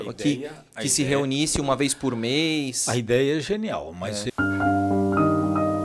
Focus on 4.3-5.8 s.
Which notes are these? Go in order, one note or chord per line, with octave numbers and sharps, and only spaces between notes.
G2 F6
G2 F5 F6
G3
F6
D#3 D#5 D#6
G3
D#5 D#6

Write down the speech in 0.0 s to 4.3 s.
que, ideia, que se reunisse uma vez por mês. A ideia é genial, mas é.